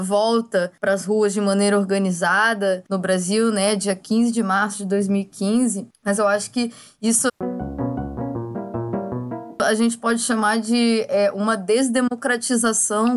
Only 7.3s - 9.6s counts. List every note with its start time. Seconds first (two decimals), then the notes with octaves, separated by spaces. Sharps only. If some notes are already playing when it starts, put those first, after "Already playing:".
7.41 F#3 B3
7.60 C#2 F#5
7.78 B2 A#3 C#4
7.97 C#2 F#5
8.17 B2 A#3 C#4
8.35 A#2
8.55 G3 A#3 E4
8.74 A#2 E5
8.93 G3 A#3 E4 C#5
9.12 B2
9.31 A#3 E4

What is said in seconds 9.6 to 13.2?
a gente pode chamar de é, uma desdemocratização